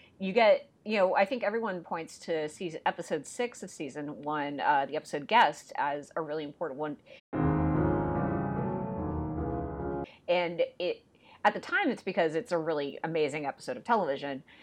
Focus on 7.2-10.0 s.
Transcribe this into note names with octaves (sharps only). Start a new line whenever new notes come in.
E1 D#2 D#3 G#3 C4
G#1 G#2 F3 G#3 C#4
F2 C#3 E3 G3
B2 F#3 A3
E1 D#2 D#3
C#2 C#3 E3 G#3
C#3 F3 G#3 C#4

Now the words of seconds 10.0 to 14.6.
and it at the time it's because it's a really amazing episode of television.